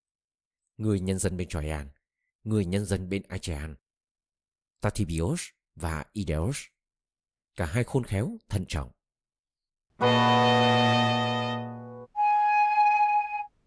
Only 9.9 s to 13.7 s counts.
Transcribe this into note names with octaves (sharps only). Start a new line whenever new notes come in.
A#2 F#4 G#4 B4 D#5 A5
G#5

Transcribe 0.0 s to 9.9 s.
Người nhân dân bên Troyan, người nhân dân bên Achean, Tatibios và Ideos, cả hai khôn khéo, thận trọng.